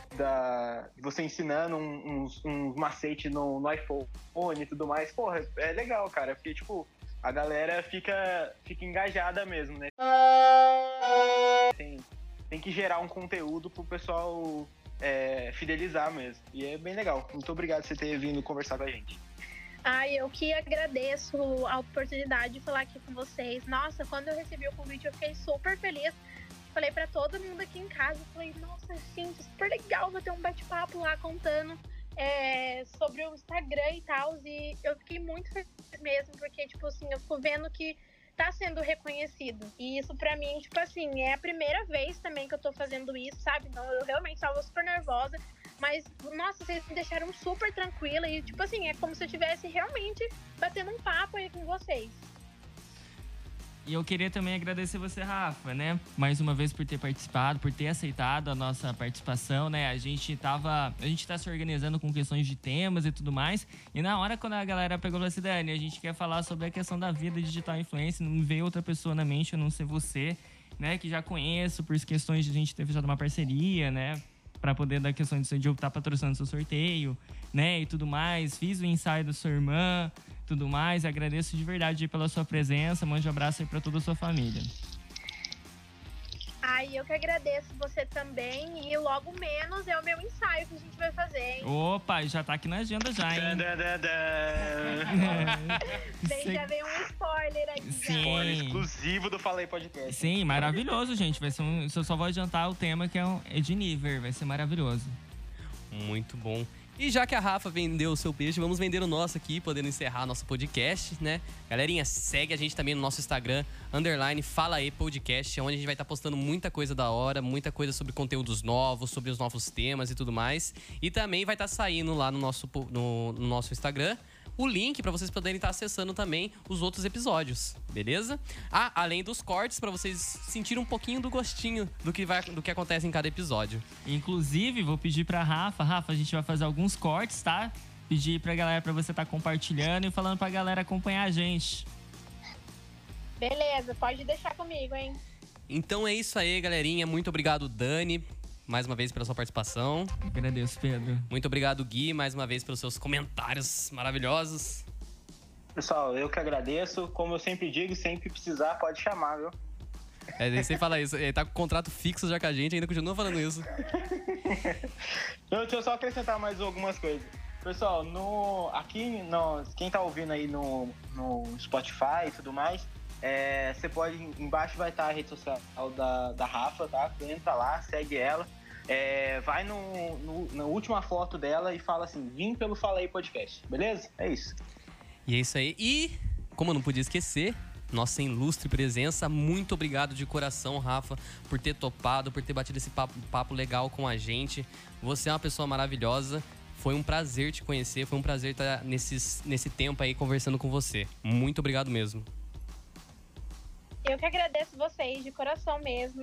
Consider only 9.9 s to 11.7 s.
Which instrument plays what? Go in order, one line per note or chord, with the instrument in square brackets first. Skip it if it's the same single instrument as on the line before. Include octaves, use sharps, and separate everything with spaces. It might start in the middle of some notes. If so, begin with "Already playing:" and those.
[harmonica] C4 G5
B4 F#5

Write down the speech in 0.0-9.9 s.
da você ensinando uns, uns macetes no, no iPhone e tudo mais. Porra, é legal, cara, porque, tipo, a galera fica, fica engajada mesmo, né?